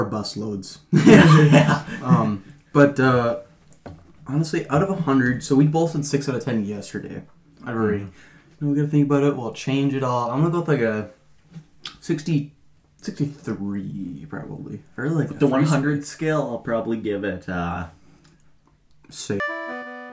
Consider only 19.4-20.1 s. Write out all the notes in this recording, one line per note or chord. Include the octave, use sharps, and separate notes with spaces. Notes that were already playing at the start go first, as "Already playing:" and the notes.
Already playing: D5
E4
B3
B3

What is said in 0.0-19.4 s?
bus loads. yeah. Um, but uh, honestly, out of 100, so we both had 6 out of 10 yesterday. Already. You know, we gotta think about it. We'll change it all. I'm gonna go with like a 60, 63, probably. Or like The 100 scale, I'll probably give it. uh Say